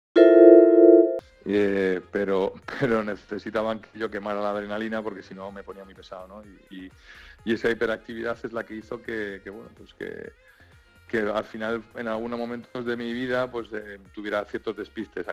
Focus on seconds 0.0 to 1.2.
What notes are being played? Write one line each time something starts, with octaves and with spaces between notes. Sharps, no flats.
E4 F4 A4 A#4 C5 E5